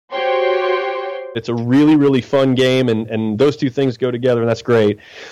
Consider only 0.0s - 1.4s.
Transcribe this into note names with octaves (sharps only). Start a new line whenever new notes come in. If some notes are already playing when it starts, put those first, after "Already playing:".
F#4 G4 C5 C#5 G5 C6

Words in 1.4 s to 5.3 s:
it's a really really fun game and and those two things go together and that's great.